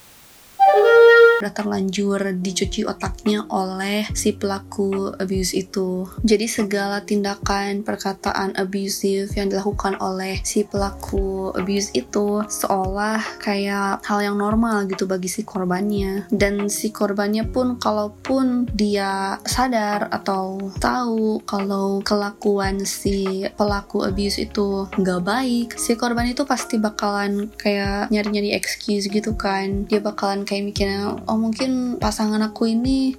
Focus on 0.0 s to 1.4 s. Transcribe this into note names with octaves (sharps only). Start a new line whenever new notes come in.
G5
D5
G#4
A#4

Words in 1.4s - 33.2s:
udah terlanjur dicuci otaknya oleh si pelaku abuse itu. Jadi segala tindakan perkataan abusive yang dilakukan oleh si pelaku abuse itu seolah kayak hal yang normal gitu bagi si korbannya dan si korbannya pun kalaupun dia sadar atau tahu kalau kelakuan si pelaku abuse itu nggak baik si korban itu pasti bakalan kayak nyari-nyari excuse gitu kan. Dia bakalan kayak mikirnya oh mungkin pasangan aku ini